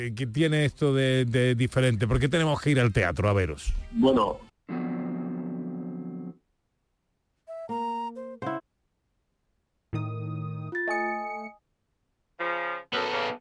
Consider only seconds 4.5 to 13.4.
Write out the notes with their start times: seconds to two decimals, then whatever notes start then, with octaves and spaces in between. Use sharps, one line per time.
4.69 D3 F3 F#3 B3 C4
7.48 E5
7.69 A#3 A#5
8.16 C5
8.42 C#3 E4 C5 F#5
9.93 A2 D#3 D#6
10.72 F4 A6
10.88 A3 D#5 G#5 D#6 C#7
12.40 C#3 F3
12.93 F#2 B3 A4
13.12 C#3 A#3